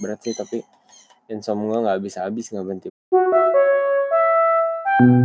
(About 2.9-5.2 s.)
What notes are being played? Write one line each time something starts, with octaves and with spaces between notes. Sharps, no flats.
F#4
E5
C#5
E5
G5
B2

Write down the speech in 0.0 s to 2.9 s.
berat sih tapi insomnia nggak habis habis nggak berhenti